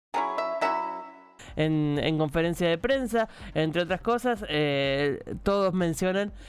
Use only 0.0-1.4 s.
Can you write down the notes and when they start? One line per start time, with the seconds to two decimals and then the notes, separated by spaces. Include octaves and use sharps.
0.14 F#3 C#4 E4 G#4
0.38 E5
0.61 F#3 C#4 E4 E5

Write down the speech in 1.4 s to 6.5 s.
en, en conferencia de prensa, entre otras cosas, eh, todos mencionan